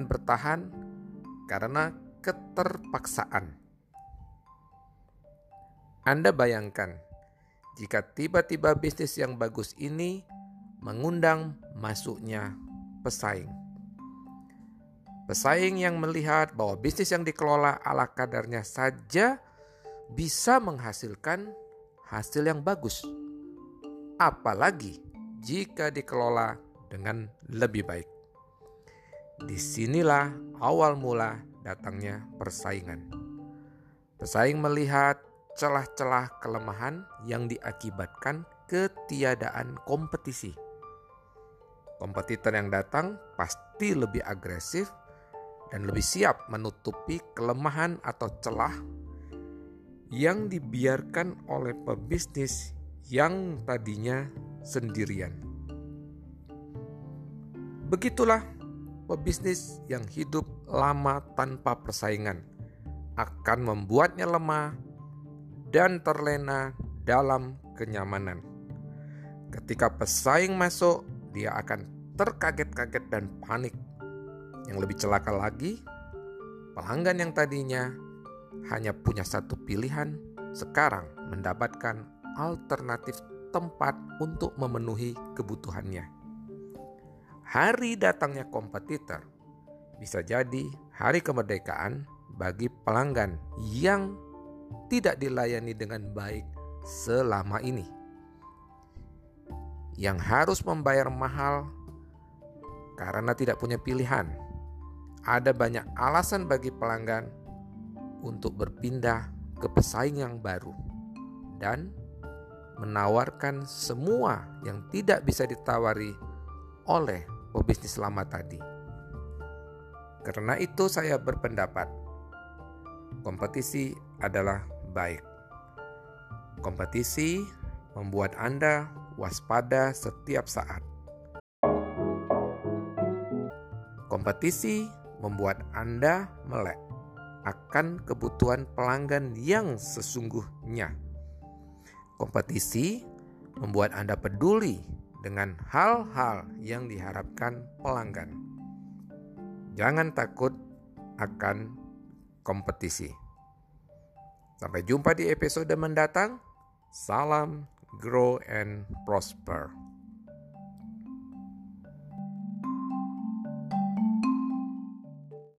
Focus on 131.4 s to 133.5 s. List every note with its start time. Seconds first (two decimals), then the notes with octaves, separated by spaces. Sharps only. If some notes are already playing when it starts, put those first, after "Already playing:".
131.63 D#2 D#3 G#3 C#5
131.97 F#2 E3 G#3
132.30 E2 B2 G#3 C#5
132.64 G#2 E3 G#3
132.97 G#2 F#3 E5
133.31 B2 G#3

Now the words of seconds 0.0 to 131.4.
bertahan karena keterpaksaan. Anda bayangkan, jika tiba-tiba bisnis yang bagus ini mengundang masuknya pesaing. Pesaing yang melihat bahwa bisnis yang dikelola ala kadarnya saja bisa menghasilkan hasil yang bagus. Apalagi jika dikelola dengan lebih baik. Di sinilah awal mula datangnya persaingan. Pesaing melihat celah-celah kelemahan yang diakibatkan ketiadaan kompetisi Kompetitor yang datang pasti lebih agresif dan lebih siap menutupi kelemahan atau celah yang dibiarkan oleh pebisnis yang tadinya sendirian. Begitulah pebisnis yang hidup lama tanpa persaingan akan membuatnya lemah dan terlena dalam kenyamanan. Ketika pesaing masuk, dia akan terkaget-kaget dan panik. Yang lebih celaka lagi, pelanggan yang tadinya hanya punya satu pilihan, sekarang mendapatkan alternatif tempat untuk memenuhi kebutuhannya. Hari datangnya kompetitor bisa jadi hari kemerdekaan bagi pelanggan yang tidak dilayani dengan baik selama ini yang harus membayar mahal karena tidak punya pilihan. Ada banyak alasan bagi pelanggan untuk berpindah ke pesaing yang baru dan menawarkan semua yang tidak bisa ditawari oleh pebisnis lama tadi. Karena itu saya berpendapat kompetisi adalah baik. Kompetisi membuat Anda waspada setiap saat.